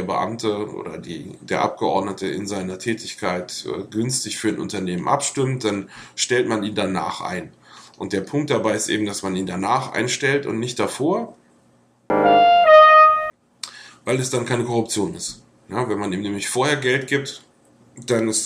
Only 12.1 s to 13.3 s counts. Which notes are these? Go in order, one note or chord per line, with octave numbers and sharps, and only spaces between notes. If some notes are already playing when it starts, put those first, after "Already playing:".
Already playing: G#2 D#3 G3 A#3 D4
F5
D#5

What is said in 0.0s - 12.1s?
Beamte oder die, der Abgeordnete in seiner Tätigkeit äh, günstig für ein Unternehmen abstimmt, dann stellt man ihn danach ein. Und der Punkt dabei ist eben, dass man ihn danach einstellt und nicht davor,